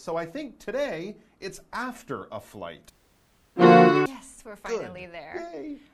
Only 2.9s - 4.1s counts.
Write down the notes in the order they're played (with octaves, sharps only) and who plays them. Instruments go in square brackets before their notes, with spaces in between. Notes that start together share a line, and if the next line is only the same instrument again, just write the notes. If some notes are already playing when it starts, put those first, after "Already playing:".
[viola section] D3 F#4 [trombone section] F3 A#3 F4